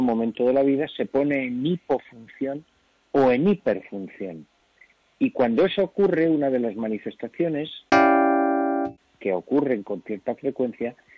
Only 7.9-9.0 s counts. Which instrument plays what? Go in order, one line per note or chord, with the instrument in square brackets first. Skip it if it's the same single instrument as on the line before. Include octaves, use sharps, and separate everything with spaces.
[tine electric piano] C#4 E4 G4 D5 F5 G5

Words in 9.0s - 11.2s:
que ocurren con cierta frecuencia